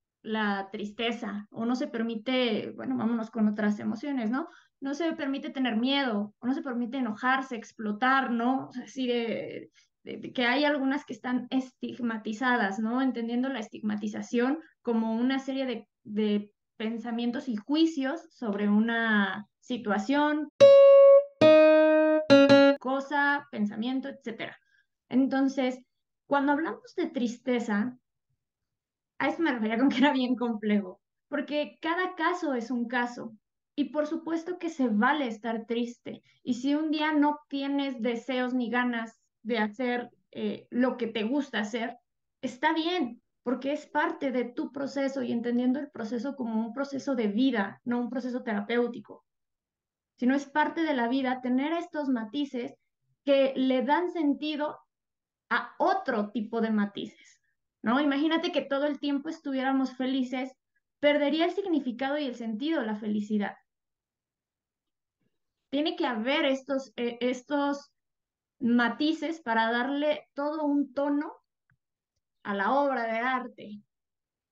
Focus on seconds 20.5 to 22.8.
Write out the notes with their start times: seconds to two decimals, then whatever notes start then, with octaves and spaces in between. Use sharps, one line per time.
20.60 C#5
21.41 D#4
22.30 C#4
22.49 C#4